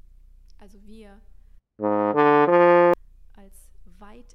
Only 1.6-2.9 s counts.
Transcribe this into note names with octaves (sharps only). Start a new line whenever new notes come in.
G#2
D3
F3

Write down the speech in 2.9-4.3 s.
als weit